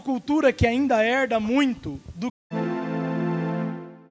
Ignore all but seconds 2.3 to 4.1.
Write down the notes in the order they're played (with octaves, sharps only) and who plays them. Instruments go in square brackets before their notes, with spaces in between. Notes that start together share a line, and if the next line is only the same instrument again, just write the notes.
[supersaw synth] E3 A3 C4 F4 A5